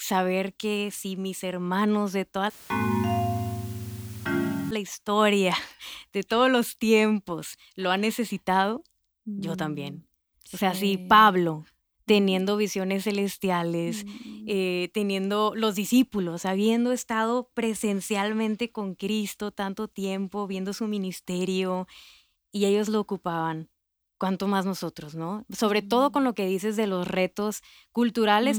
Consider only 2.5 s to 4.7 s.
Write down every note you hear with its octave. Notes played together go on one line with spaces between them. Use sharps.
F#2 A2 G#3 A#3 C4 F#4
F5
D#3 E3 G3 A3 C#4 F4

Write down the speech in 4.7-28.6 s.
la historia, de todos los tiempos, lo han necesitado, yo también. Mm, o sea, si Pablo, teniendo visiones celestiales, eh, teniendo los discípulos, habiendo estado presencialmente con Cristo tanto tiempo, viendo su ministerio, y ellos lo ocupaban, cuanto más nosotros, ¿no? Sobre todo con lo que dices de los retos culturales,